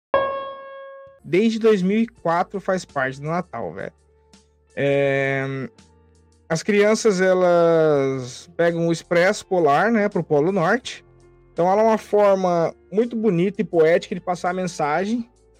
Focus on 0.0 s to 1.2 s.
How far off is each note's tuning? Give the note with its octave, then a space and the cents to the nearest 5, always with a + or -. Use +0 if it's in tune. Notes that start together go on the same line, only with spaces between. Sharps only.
C#5 -30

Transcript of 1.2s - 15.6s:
Desde 2004 faz parte do Natal, velho. É... As crianças elas pegam o Expresso Polar, né, pro Polo Norte então ela é uma forma muito bonita e poética de passar a mensagem